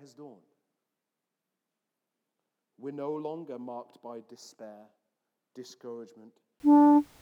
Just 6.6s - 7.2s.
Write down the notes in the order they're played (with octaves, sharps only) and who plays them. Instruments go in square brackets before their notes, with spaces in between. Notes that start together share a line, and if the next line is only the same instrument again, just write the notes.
[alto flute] D4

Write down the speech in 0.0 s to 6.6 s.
has dawned. We're no longer marked by despair, discouragement,